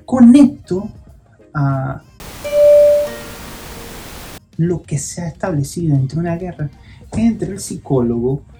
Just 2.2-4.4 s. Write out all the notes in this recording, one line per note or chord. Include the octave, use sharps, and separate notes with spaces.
D5
A#3